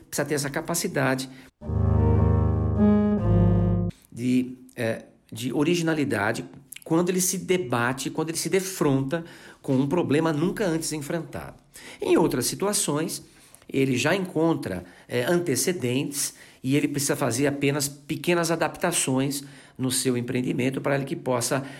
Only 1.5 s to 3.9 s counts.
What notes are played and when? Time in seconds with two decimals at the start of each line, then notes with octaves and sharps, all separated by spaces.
1.65 D#2 G#2
2.78 G#3
3.21 G#1 F3